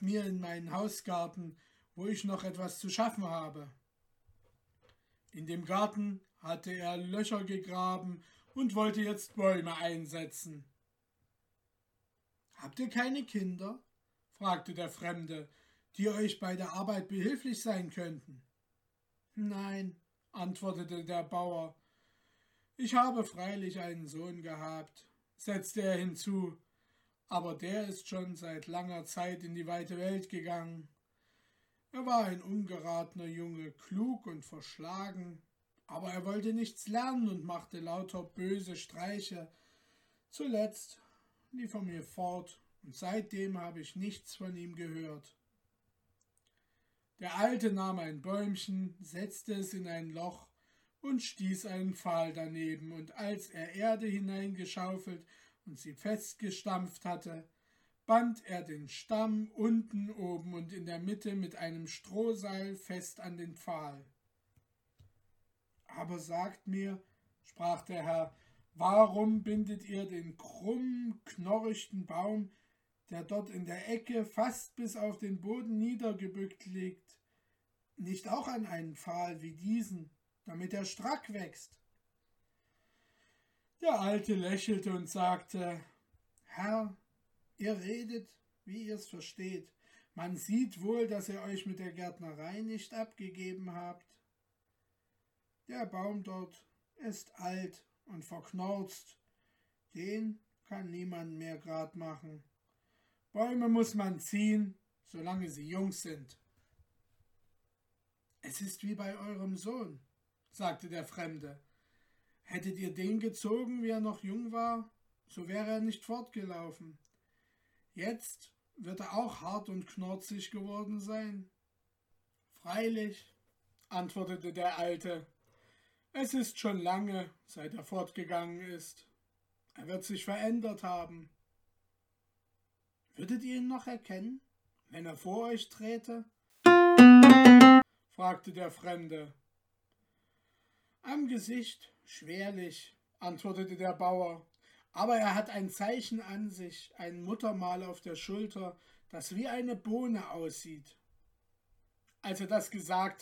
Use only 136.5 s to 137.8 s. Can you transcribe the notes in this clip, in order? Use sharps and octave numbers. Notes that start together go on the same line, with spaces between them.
F4
B3
C#4
C4
B3
C4